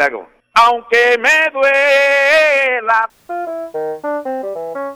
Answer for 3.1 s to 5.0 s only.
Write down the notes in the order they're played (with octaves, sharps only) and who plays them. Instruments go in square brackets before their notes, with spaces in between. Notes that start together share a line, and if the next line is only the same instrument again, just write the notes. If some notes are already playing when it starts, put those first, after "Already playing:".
[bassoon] F4
E4
D#3
D4
C4
G3
E3
C#4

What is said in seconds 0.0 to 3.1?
algo. Aunque me duela,